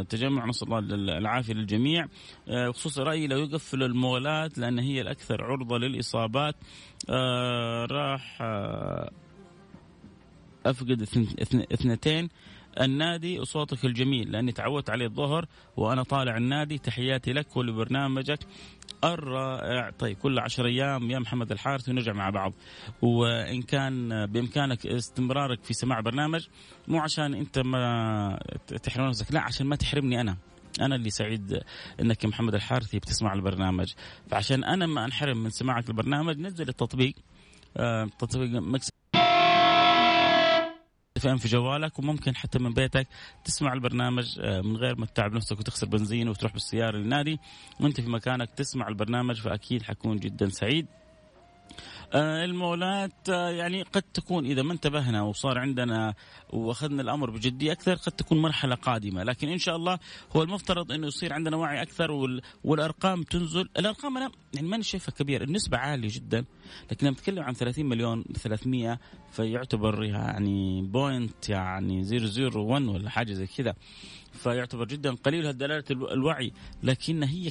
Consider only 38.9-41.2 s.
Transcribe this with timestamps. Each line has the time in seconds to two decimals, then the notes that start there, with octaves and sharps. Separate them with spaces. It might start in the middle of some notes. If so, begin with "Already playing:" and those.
39.14 E4 F5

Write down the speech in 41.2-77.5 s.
اف ام في جوالك وممكن حتى من بيتك تسمع البرنامج آه، من غير ما تتعب نفسك وتخسر بنزين وتروح بالسيارة للنادي وانت في مكانك تسمع البرنامج فأكيد حكون جدا سعيد. آه، المولات آه، يعني قد تكون إذا ما انتبهنا وصار عندنا وأخذنا الأمر بجدية أكثر قد تكون مرحلة قادمة. لكن إن شاء الله هو المفترض إنه يصير عندنا وعي أكثر والأرقام تنزل. الأرقام أنا يعني ماني شايفها كبيرة النسبة عالية جدا لكن لما نتكلم عن 30 مليون 300 فيعتبر يعني بوينت يعني 001 ولا حاجة زي كذا. فيعتبر جدا قليل هالدلالة الوعي لكن هي